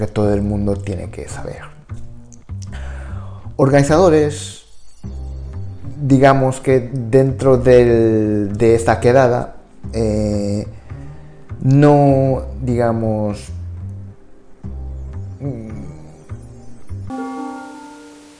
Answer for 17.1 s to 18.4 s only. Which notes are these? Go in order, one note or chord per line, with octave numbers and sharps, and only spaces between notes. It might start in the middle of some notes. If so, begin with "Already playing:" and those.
Already playing: C4
A#4
D4
A#4
D4
D4
A#4